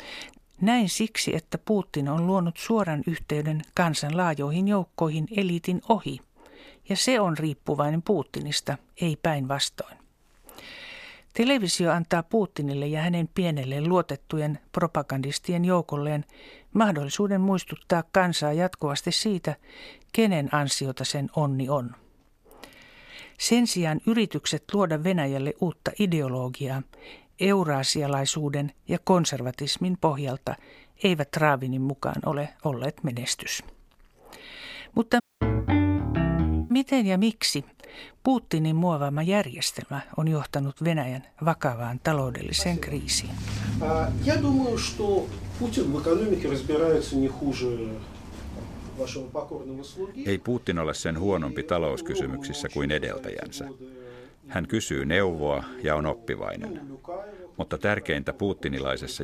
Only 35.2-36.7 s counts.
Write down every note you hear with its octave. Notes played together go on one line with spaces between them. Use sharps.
B1 A2
F#2 C4 D4
D1
C2 E3
D#2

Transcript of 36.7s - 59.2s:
miten ja miksi Putinin muovaama järjestelmä on johtanut Venäjän vakavaan taloudelliseen kriisiin? Я думаю, что Путин в экономике разбирается не хуже ei Putin ole sen huonompi talouskysymyksissä kuin edeltäjänsä. Hän kysyy neuvoa ja on oppivainen. Mutta tärkeintä putinilaisessa